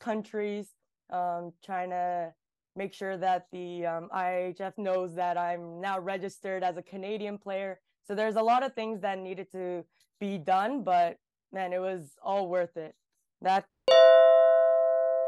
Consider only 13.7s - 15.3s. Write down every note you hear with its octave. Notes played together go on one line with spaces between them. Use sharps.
C5 E5